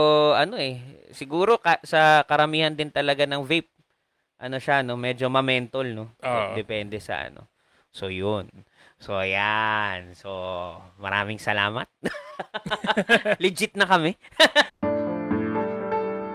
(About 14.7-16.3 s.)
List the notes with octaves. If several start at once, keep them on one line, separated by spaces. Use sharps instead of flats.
A2 D4
F3
A2
G3 A4
G3
A4
G3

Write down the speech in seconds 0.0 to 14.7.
ano eh, siguro ka, sa karamihan din talaga ng vape, ano siya, no, medyo mamentol, no? Oo. Depende sa ano. So, yun. So, ayan. So, maraming salamat. Legit na kami.